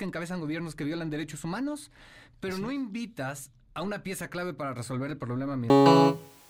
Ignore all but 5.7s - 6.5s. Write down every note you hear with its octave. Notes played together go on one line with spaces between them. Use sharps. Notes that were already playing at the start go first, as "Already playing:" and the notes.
Already playing: C#3
E3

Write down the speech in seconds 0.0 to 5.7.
que encabezan gobiernos que violan derechos humanos, pero no invitas a una pieza clave para resolver el problema